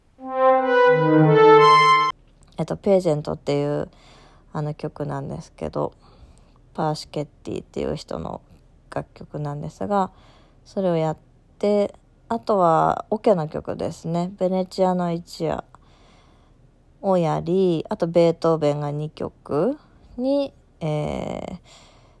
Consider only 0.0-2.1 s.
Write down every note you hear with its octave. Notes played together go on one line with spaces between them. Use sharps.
C4
B4
D#3
A4
C6